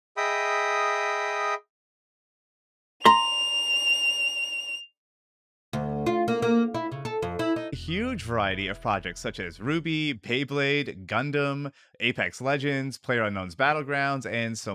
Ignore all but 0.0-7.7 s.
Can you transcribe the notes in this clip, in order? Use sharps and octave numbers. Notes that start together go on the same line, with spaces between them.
G#4 D#5 E5 G5 B5 D#6
A#5 C6 F7
D2
F4
A#3
A#3
E4
C#3
A4
F2
E4
D#4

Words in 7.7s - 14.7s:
huge variety of projects such as RWBY, Beyblade, Gundam, Apex Legends, PlayerUnknown's Battlegrounds, and so